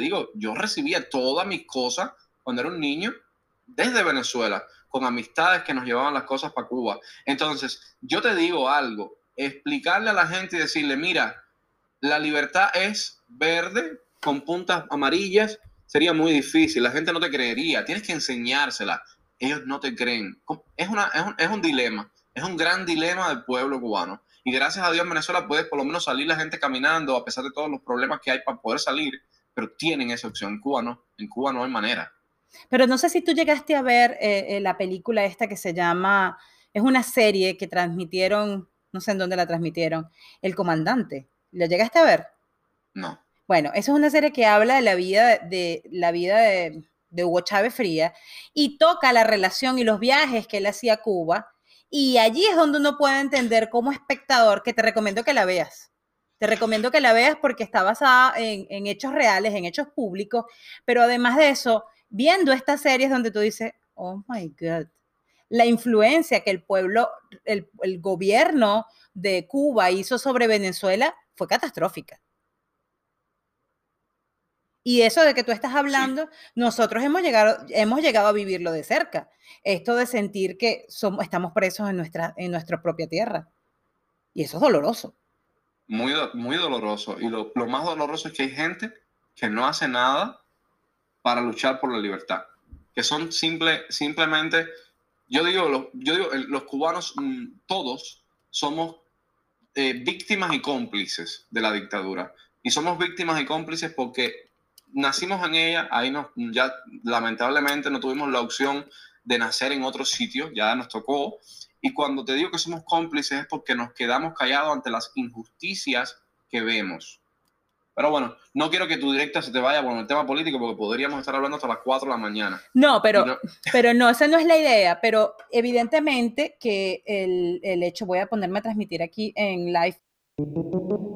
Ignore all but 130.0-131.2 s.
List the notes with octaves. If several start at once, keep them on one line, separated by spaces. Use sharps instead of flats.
D3
E3
F#3
G#3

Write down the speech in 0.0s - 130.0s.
digo, yo recibía todas mis cosas cuando era un niño desde Venezuela, con amistades que nos llevaban las cosas para Cuba. Entonces, yo te digo algo, explicarle a la gente y decirle, mira, la libertad es verde con puntas amarillas, sería muy difícil, la gente no te creería, tienes que enseñársela ellos no te creen. Es, una, es, un, es un dilema, es un gran dilema del pueblo cubano. Y gracias a Dios en Venezuela puede por lo menos salir la gente caminando a pesar de todos los problemas que hay para poder salir, pero tienen esa opción. En Cuba no, en Cuba no hay manera. Pero no sé si tú llegaste a ver eh, eh, la película esta que se llama, es una serie que transmitieron no sé en dónde la transmitieron, El Comandante. ¿Lo llegaste a ver? No. Bueno, esa es una serie que habla de la vida de, la vida de, de Hugo Chávez Fría y toca la relación y los viajes que él hacía a Cuba. Y allí es donde uno puede entender como espectador, que te recomiendo que la veas. Te recomiendo que la veas porque está basada en, hechos reales, en hechos públicos, pero además de eso, viendo estas series donde tú dices, oh my God, la influencia que el pueblo, el, el gobierno de Cuba hizo sobre Venezuela fue catastrófica. Y eso de que tú estás hablando, sí. nosotros hemos llegado, hemos llegado a vivirlo de cerca. Esto de sentir que somos, estamos presos en nuestra, en nuestra propia tierra. Y eso es doloroso. Muy, muy doloroso. Y lo, lo más doloroso es que hay gente que no hace nada para luchar por la libertad. Que son simple, simplemente, yo digo, los, yo digo, los cubanos mm, todos somos eh, víctimas y cómplices de la dictadura. Y somos víctimas y cómplices porque nacimos en ella, ahí nos, ya lamentablemente no tuvimos la opción de nacer en otro sitio, ya nos tocó. Y cuando te digo que somos cómplices es porque nos quedamos callados ante las injusticias que vemos. Pero bueno, no quiero que tu directa se te vaya con el tema político porque podríamos estar hablando hasta las 4 de la mañana. No, pero no, pero no esa no es la idea. Pero evidentemente que el, el, hecho, voy a ponerme a transmitir aquí en live